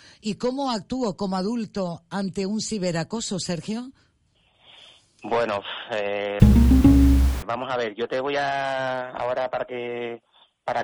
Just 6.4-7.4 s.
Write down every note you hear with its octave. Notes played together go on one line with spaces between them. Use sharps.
C2 A#2 G#3
A#3
C4
C2 A#2 C#4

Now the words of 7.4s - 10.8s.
vamos a ver, yo te voy a ahora para que para